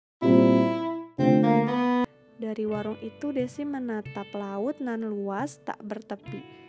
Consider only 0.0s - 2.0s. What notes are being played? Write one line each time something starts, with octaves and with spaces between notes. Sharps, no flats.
A#2 G3 C4 E4
D3 F3 A3 C4
A#3
B3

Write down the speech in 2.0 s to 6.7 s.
Dari warung itu Desi menatap laut nan luas tak bertepi.